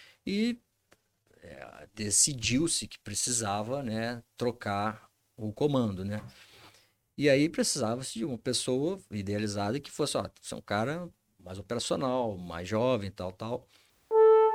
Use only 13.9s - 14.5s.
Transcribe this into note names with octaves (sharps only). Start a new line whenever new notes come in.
A4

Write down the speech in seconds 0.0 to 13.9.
E é, decidiu-se que precisava, né, trocar o comando, né? E aí precisava-se de uma pessoa idealizada que fosse, ó, é um cara mais operacional, mais jovem, tal, tal.